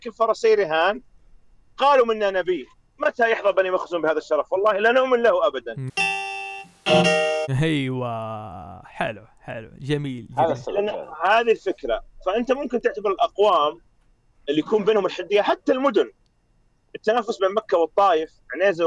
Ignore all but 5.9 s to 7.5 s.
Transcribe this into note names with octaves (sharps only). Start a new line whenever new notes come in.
G4 A5
B2 D#3 F3 G3
D#4 G4 A#4